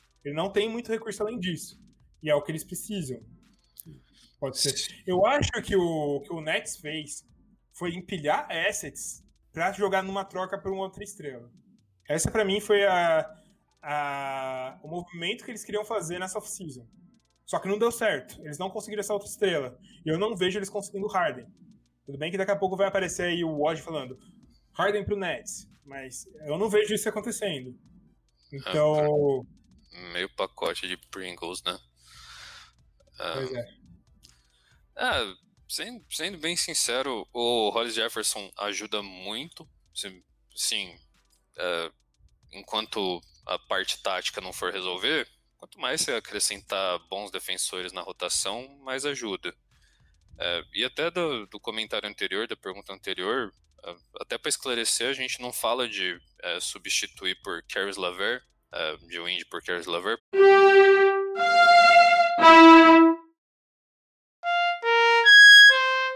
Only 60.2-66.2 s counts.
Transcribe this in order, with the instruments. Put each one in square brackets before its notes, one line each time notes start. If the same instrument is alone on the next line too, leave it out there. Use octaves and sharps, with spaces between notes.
[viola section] G4
F5
E4
[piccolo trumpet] F5
A#4
G#6
C5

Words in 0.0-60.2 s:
Ele não tem muito recurso além disso. E é o que eles precisam. Pode ser. Eu acho que o que o Nets fez foi empilhar assets para jogar numa troca por uma outra estrela. Essa para mim foi a, a, o movimento que eles queriam fazer nessa off-season. Só que não deu certo. Eles não conseguiram essa outra estrela. E eu não vejo eles conseguindo Harden. Tudo bem que daqui a pouco vai aparecer aí o Woj falando Harden pro Nets. Mas eu não vejo isso acontecendo. Então. Ah, meio pacote de Pringles, né? Ah, pois é. Ah, sendo, sendo bem sincero, o Hollis Jefferson ajuda muito. Sim, é, enquanto a parte tática não for resolver, quanto mais você acrescentar bons defensores na rotação, mais ajuda. É, e até do, do, comentário anterior, da pergunta anterior, é, até para esclarecer, a gente não fala de substituir por Caris Laver, de Wind por Caris Laver,